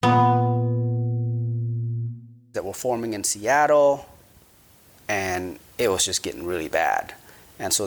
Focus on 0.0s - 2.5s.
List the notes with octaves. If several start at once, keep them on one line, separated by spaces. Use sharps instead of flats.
A#2 B3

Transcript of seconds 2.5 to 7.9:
that were forming in Seattle, and it was just getting really bad. And so